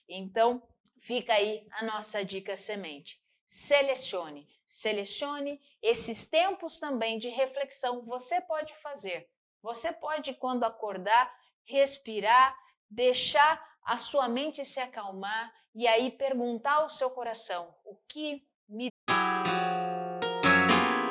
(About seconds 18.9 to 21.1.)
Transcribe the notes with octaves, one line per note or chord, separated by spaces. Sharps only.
F#3 E4 G4 G#4
F3 F#4
A#4
F#2 F3 F#3 C#5 E5 G#5
A#3 B3 E4 F4 G4 G#4